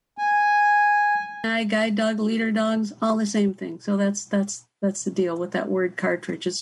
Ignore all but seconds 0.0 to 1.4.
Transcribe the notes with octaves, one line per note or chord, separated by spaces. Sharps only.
G#5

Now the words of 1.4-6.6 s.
eye, guide dog, leader dogs, all the same thing. So that's that's that's the deal with that word cartridge. It's